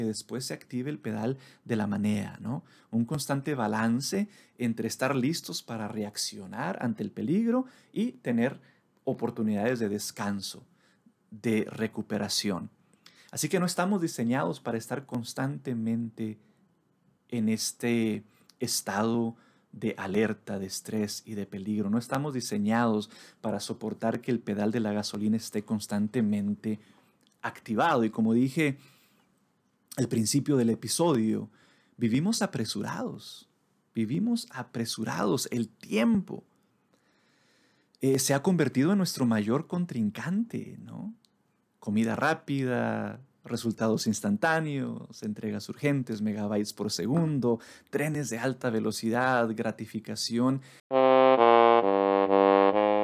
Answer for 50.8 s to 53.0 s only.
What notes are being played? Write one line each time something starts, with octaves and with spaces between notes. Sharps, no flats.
C3
A#2
G2
G2
G#2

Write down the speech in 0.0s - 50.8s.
después se active el pedal de la manea, ¿no? Un constante balance entre estar listos para reaccionar ante el peligro y tener oportunidades de descanso, de recuperación. Así que no estamos diseñados para estar constantemente en este estado de alerta, de estrés y de peligro. No estamos diseñados para soportar que el pedal de la gasolina esté constantemente activado. Y como dije al principio del episodio, vivimos apresurados. Vivimos apresurados. El tiempo eh, se ha convertido en nuestro mayor contrincante, ¿no? Comida rápida, resultados instantáneos, entregas urgentes, megabytes por segundo, trenes de alta velocidad, gratificación